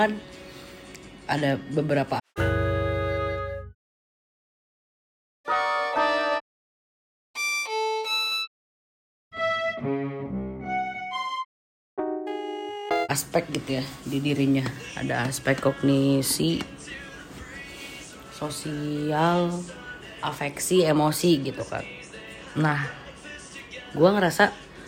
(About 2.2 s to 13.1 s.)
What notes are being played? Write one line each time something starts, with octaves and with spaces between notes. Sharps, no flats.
C2 F#2 A#2 E3 G#4 A#4 C#5 F#6
A#4 D5 D#5 F#5 C#6
D4 D#4 D5 E5 D6
D6
A4
E6
E5
C#3
C2
F#5
C6
D#4 F#4 G4
G#4
E4 G#4 B4 F5